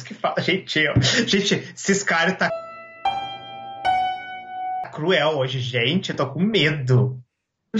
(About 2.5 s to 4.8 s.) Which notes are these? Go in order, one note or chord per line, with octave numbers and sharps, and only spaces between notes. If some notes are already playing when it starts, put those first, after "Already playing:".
Already playing: E5
G5
F#5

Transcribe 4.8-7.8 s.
cruel hoje, gente. Eu tô com medo.